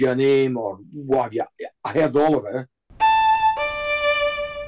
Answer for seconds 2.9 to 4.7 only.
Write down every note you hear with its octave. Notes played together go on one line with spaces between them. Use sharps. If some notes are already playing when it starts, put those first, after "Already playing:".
A5
D5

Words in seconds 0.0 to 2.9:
you a name or what have you. I heard all of it.